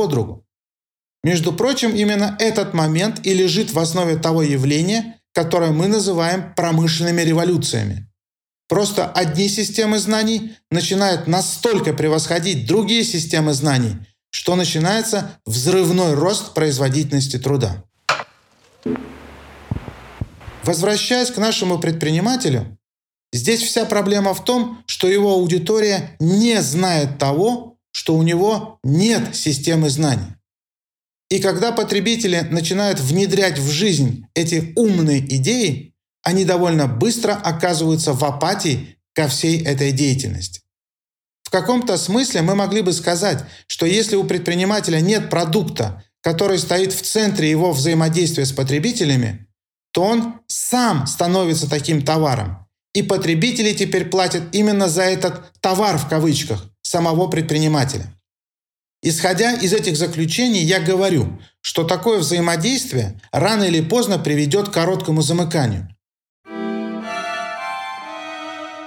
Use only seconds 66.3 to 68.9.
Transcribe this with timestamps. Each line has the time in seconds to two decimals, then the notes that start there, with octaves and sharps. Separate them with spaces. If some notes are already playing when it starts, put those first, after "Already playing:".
66.49 F#3 A3 E4 G4 B4
67.03 E5 F5 A5 D6 E6 F#6
67.56 G5 A5 C6
68.02 D#4 D#5 E5 F#5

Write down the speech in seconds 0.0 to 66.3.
под руку. Между прочим, именно этот момент и лежит в основе того явления, которое мы называем промышленными революциями. Просто одни системы знаний начинают настолько превосходить другие системы знаний, что начинается взрывной рост производительности труда. Возвращаясь к нашему предпринимателю, здесь вся проблема в том, что его аудитория не знает того, что у него нет системы знаний. И когда потребители начинают внедрять в жизнь эти умные идеи, они довольно быстро оказываются в апатии ко всей этой деятельности. В каком-то смысле мы могли бы сказать, что если у предпринимателя нет продукта, который стоит в центре его взаимодействия с потребителями, то он сам становится таким товаром. И потребители теперь платят именно за этот «товар» в кавычках самого предпринимателя. Исходя из этих заключений, я говорю, что такое взаимодействие рано или поздно приведет к короткому замыканию.